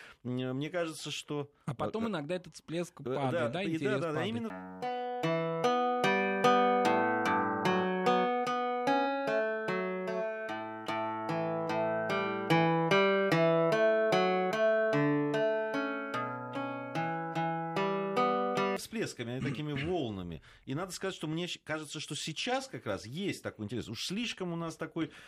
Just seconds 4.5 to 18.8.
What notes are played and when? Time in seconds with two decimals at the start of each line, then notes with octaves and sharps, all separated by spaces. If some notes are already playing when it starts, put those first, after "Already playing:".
Already playing: F#2
4.82 B3
5.23 E3
5.64 B3
6.04 G3
6.44 B3
6.85 A2
7.25 G2
7.65 F#3
8.06 B3
8.47 B3
8.87 C#4
9.27 A3
9.68 F#3
10.07 A3
10.49 A2
10.88 A2
11.29 E3
11.69 A2
12.10 G3
12.50 E3
12.91 G3
13.32 E3
13.72 A3
14.12 F#3
14.53 A3
14.93 D3
15.34 A3
15.74 C#4
16.14 B2
16.55 C#4
16.95 E3
17.35 E3
17.76 G3
18.17 B3
18.57 G3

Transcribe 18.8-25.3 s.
всплесками, такими волнами. И надо сказать, что мне кажется, что сейчас как раз есть такой интерес. Уж слишком у нас такой